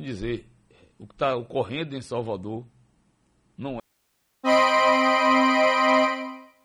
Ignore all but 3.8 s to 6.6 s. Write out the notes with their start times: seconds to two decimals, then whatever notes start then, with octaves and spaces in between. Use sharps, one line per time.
4.43 C4 D#5 B5 C6 D7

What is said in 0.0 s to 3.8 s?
a dizer, o que está ocorrendo em Salvador não